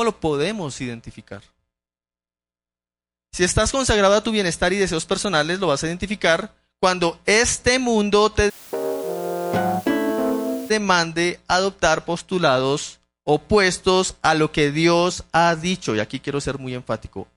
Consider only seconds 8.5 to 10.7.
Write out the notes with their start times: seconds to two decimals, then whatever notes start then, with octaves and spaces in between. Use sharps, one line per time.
8.73 C#4 G4 A#4 D#5
9.05 F3
9.53 G#2 F#3 F#5
9.87 A3 C#4 D4 E4
10.18 C4 A#4 E5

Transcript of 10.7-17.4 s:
demande adoptar postulados opuestos a lo que Dios ha dicho. Y aquí quiero ser muy enfático.